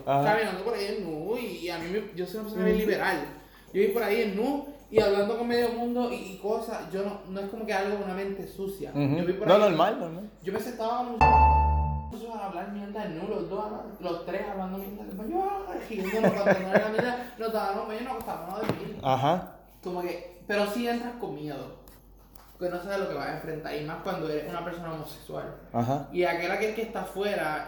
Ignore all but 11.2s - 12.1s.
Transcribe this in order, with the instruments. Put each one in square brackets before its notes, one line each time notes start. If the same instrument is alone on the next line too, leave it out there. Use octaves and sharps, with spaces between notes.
[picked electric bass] D2 [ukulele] A5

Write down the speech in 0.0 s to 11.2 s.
Ajá. Caminando por ahí en nu, y, a mí me- yo soy una persona bien liberal. Yo voy por ahí en nu y hablando con medio mundo y, y cosas. Yo no, no es como que algo con una mente sucia. Ujú. Yo voy por No, ahí- normal, normal. yo me sentaba con